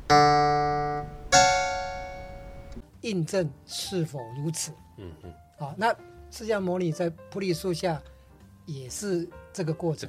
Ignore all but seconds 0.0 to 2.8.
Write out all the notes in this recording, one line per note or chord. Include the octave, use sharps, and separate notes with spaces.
D3
C#5 F5 F#5 A5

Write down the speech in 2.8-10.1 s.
印证是否如此，嗯嗯，好、啊，那。释迦牟尼在菩提树下，也是这个过程。